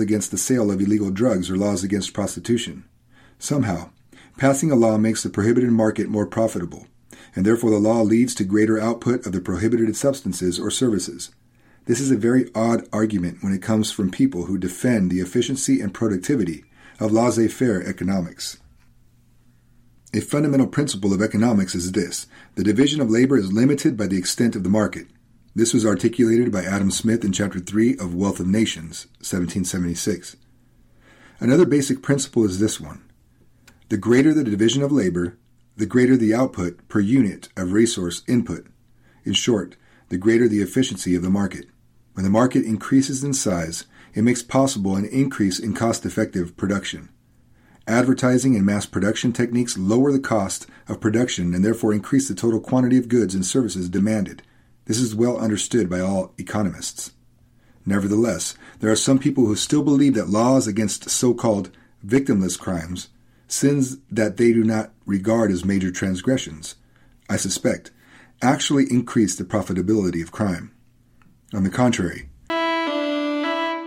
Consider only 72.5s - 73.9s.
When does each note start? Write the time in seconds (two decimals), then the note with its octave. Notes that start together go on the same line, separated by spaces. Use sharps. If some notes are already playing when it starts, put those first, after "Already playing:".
Already playing: E4
72.87 D4
73.43 E4